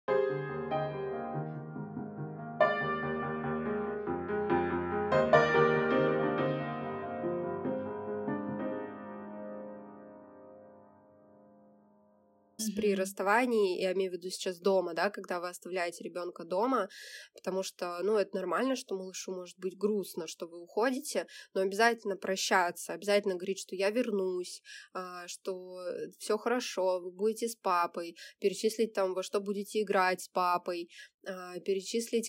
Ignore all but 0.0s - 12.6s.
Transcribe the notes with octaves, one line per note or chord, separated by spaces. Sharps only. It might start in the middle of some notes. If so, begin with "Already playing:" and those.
G3 G#4 C5
D3
D#2
D3 D#5 G5
G3
A#3
D#3
D#3
G#2
G#2
D#3
A#3
G#3 D5 F5
D#2
D#2
D#2
D#2
G#3
G#3
F2
G#3
F2
F2
G#3
D#2 C5 D#5
D#3 A#4 D5
D#2 G4 A#4
D#2
C4 D#4
D#3
C4
A#3
D4
D3 C4 D#4
A#3
G2
A#3
F3
G2
G#2 C4
G#3
G#3
G#2 D4
G#2
C4 D#4
G#3